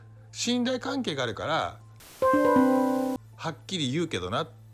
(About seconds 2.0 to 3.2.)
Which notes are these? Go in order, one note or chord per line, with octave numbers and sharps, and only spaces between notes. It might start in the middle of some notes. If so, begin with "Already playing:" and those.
C5
D4
B4
C4